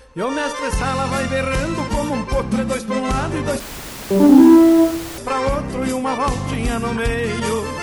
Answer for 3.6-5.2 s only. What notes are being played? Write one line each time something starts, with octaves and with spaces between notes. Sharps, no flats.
G3
D4
C4
E4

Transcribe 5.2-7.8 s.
para outro e uma voltinha no meio.